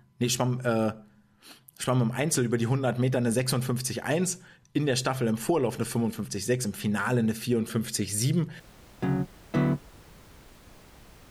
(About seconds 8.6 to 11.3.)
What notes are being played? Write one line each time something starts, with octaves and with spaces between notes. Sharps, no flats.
D2 C#3 F#3
D2 D3 F#3 B3 E4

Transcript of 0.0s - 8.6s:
Nee, schwamm, äh, schwamm im Einzel über die 100 Meter eine 56,1, in der Staffel im Vorlauf eine 55,6, im Finale eine 54,7.